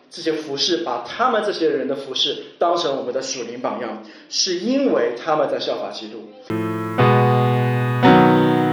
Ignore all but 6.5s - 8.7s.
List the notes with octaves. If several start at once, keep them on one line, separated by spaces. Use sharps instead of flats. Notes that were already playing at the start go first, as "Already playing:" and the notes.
Already playing: A2 F3 A3
B2 G#3 B3
D#3 F#3 B3